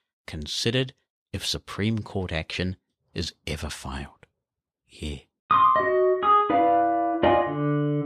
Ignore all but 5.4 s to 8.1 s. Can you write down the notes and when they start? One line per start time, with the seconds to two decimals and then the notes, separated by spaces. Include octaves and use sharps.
5.51 C6 D6 D#6
5.76 F#4 D#5
6.23 G#4 D#6
6.50 E4 B4 D5 F5
7.23 F4 D5 D#5 F#5 G#5
7.46 D3